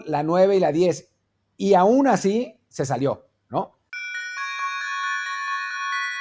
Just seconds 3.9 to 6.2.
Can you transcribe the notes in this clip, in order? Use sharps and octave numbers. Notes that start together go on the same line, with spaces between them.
F#6 D7
F#6 A#6
C#6 G#6
C#6 G#6
F#6 A6
F#6 A6
C#6 A#6
C#6
F#6
F#6 B6